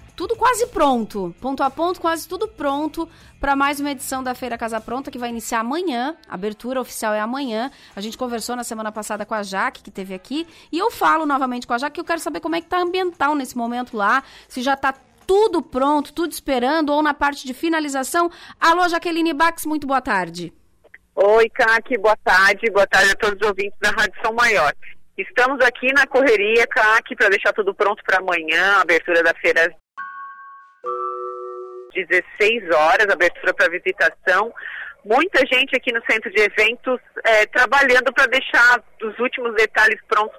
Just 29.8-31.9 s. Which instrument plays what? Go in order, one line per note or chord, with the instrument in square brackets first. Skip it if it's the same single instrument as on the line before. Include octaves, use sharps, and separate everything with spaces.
[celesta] C#6 F#6 G6
[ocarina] F#4 [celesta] B4 D6 E6